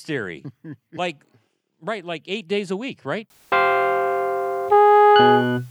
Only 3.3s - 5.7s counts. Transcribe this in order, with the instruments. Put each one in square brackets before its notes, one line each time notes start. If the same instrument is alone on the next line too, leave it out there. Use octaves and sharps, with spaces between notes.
[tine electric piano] G4 C5 F5
[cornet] G#4
[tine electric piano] B2 F#6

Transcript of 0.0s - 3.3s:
Theory, like, right, like eight days a week, right?